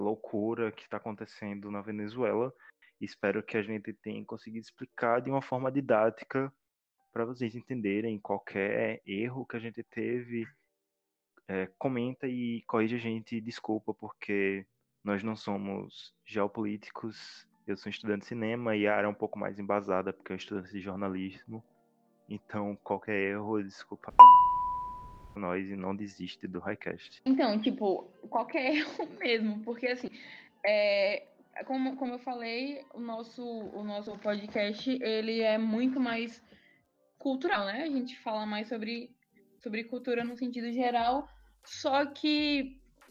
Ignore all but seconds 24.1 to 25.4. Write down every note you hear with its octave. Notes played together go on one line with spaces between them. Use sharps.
B5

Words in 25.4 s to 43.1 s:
nós e não desiste do Highcast. Então, tipo, qualquer erro mesmo, porque assim, é, como, como eu falei, o nosso, o nosso podcast, ele é muito mais cultural, né? A gente fala mais sobre, sobre cultura no sentido geral, só que,